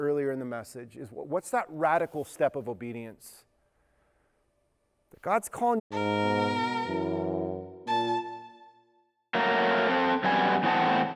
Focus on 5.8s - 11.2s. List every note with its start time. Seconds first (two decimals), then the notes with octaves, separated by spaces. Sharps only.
5.92 G#2 A#4
6.23 B2 B3
6.87 F#2 E3 E4
7.87 A#2 A5
9.35 F#3 A3 A#3 A#4
9.89 C4 A4
10.24 F#2 G3 B3 G#5
10.63 E2 A2 C4 G#4 F#5 A5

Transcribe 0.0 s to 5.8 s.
earlier in the message is what's that radical step of obedience that God's calling